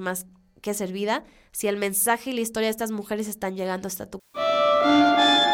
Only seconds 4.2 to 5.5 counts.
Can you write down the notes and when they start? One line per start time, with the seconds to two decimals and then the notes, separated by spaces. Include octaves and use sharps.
4.36 D5 E5
4.82 D4 F5
5.17 G#5 A6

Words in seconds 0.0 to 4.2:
más que servida si el mensaje y la historia de estas mujeres están llegando hasta tu